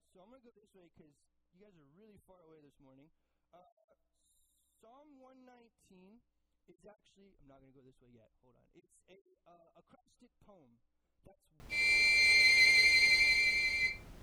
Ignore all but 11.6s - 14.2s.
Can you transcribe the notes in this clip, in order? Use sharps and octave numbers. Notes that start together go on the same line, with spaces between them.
C7 D7